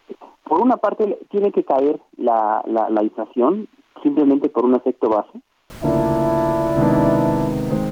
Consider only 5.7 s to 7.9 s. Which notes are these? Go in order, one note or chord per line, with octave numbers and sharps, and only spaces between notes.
D2 C#3 F3 A#3 D4 E4
C3 D#3 G#3 B3 D#4
D#3 G#3 C4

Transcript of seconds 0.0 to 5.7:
por una parte tiene que caer la, la, la inflación simplemente por un efecto base,